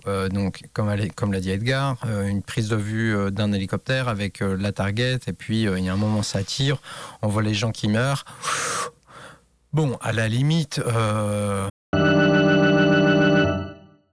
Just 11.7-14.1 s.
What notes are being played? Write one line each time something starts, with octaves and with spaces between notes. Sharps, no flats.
F#2 D#3 G3 D4 E5 F#6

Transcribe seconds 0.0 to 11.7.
euh, donc comme, elle est- comme l'a dit Edgar, euh, une prise de vue euh, d'un hélicoptère avec euh, la target, et puis il y a un moment ça tire, on voit les gens qui meurent. Bon, à la limite,